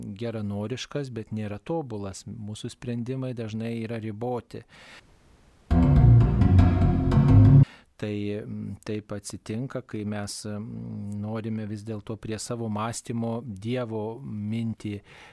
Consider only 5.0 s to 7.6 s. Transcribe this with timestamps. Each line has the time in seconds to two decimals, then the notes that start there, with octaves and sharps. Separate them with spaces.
5.71 E2
5.82 D3
5.96 A#1
6.20 G3
6.41 F#2
6.58 D#4
6.81 F1
7.11 D2
7.28 G#1
7.45 C#3